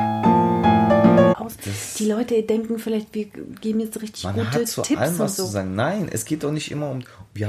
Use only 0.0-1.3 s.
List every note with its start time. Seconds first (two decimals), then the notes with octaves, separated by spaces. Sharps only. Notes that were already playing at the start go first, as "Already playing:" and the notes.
Already playing: A2 G#5
0.23 F3 A#3 A5
0.63 A2 G#5
0.90 D5
1.04 F3 A#3
1.17 C#5